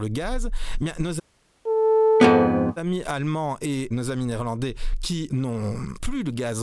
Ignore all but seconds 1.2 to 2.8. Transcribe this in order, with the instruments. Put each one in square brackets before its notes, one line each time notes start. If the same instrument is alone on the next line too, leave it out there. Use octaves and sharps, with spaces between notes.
[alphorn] A4
[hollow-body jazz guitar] F2 G#2 B3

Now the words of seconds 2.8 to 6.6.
amis allemands et nos amis néerlandais qui n'ont plus le gaz